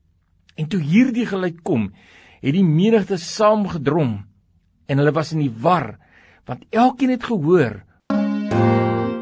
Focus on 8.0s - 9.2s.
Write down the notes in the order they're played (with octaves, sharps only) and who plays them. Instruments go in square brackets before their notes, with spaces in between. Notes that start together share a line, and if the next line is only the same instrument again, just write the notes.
[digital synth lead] G#3 [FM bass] C#4
[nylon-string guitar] F2 [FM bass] A2 [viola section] A#3 G4 C5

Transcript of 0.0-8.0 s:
En toe hierdie geluid kom, het die menigte saamgedrom en hulle was in die war want elkeen het gehoor